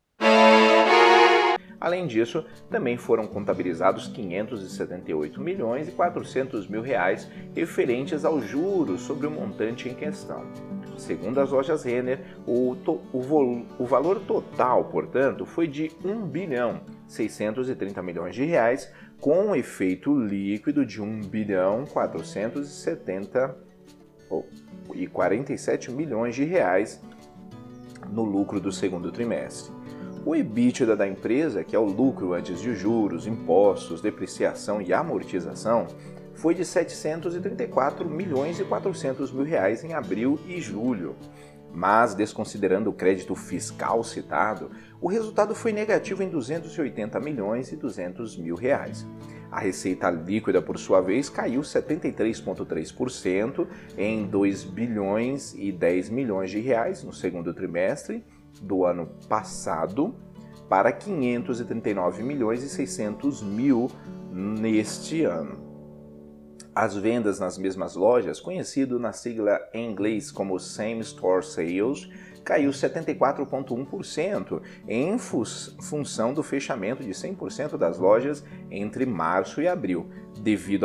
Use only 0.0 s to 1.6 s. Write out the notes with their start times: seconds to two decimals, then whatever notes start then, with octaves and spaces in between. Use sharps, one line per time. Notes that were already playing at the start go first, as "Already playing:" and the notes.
0.21 A3 E4 A4 C#5 D#5 F5
0.86 F4 F#4 G#4 A#4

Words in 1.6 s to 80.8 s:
Além disso, também foram contabilizados 578 milhões e 400 mil reais referentes aos juros sobre o montante em questão. Segundo as lojas Renner, o, o, o valor total, portanto, foi de 1 bilhão 630 milhões de reais, com um efeito líquido de 1 bilhão 470 oh, e 47 milhões de reais no lucro do segundo trimestre. O EBITDA da empresa, que é o lucro antes de juros, impostos, depreciação e amortização, foi de 734 milhões e 400 mil reais em abril e julho. Mas, desconsiderando o crédito fiscal citado, o resultado foi negativo em 280 milhões e 200 mil reais. A receita líquida, por sua vez, caiu 73,3% em 2 bilhões e 10 milhões de reais no segundo trimestre do ano passado para 539 milhões e 600 mil neste ano. As vendas nas mesmas lojas, conhecido na sigla em inglês como Same Store Sales, caiu 74,1% em função do fechamento de 100% das lojas entre março e abril, devido